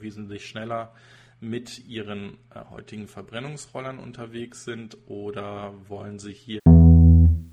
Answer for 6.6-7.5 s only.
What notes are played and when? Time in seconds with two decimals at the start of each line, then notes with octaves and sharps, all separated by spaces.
6.66 E2